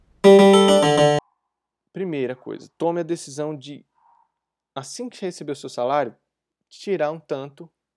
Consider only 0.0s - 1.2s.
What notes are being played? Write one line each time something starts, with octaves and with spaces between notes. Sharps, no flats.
G3
G3
A4
D4
D3
D3